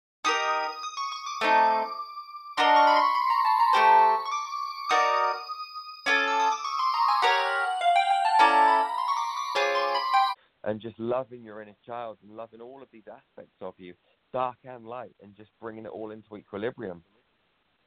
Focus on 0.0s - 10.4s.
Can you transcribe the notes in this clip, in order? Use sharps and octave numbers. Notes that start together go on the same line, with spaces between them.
D#4 G4 A#4 D#6
D#6
C#6
C#6
D6
A3 C4 D#4
D4 F#4 A#4 D#5 C6
C#6
B5
C6
B5
A#5
A5
A#5
A3 D4 G4 C5 C#6
C#6
D6
D#4 F#4 A#4 D5 D#6
C#4 F4 A4 D6
E6
D#6
D6
C#6
C6
A#5
G#5
G4 A#4 C#5 F#5
F5
G5
G5
A5
C#4 E4 A4 D5 A#5
B5
C6
C#6
D6
D6
C4 F4 G#4 C#5 D6
C6
B5
G5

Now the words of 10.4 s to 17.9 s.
and just loving your inner child and loving all of these aspects of you, dark and light, and just bringing it all into equilibrium.